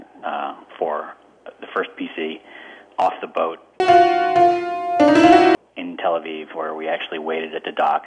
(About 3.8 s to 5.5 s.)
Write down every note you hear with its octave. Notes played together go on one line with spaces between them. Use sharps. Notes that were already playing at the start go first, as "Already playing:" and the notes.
Already playing: F#4
F4
F4
D4
D#4
E4
F4
F#4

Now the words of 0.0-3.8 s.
uh, for the first PC off the boat